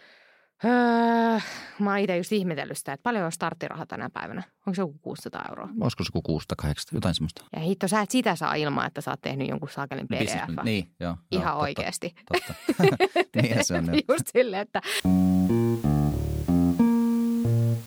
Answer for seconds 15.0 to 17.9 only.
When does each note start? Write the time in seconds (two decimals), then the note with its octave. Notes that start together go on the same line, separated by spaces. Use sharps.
15.05 F#2
15.49 A#2
15.84 D2
16.12 D1
16.48 F2
16.79 A#3
17.45 A#2